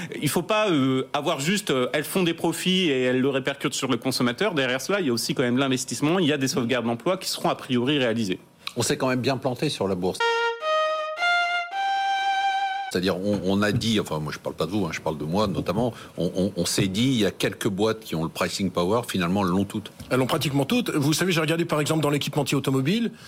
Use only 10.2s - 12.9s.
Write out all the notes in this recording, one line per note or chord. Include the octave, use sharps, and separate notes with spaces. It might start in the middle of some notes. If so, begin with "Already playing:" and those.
Already playing: A#4
D#5
F5
G5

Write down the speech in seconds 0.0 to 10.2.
il faut pas euh, avoir juste euh, elles font des profits et elles le répercutent sur le consommateur. Derrière cela, il y a aussi quand même l'investissement, il y a des sauvegardes d'emploi qui seront a priori réalisées on s'est quand même bien planté sur la bourse.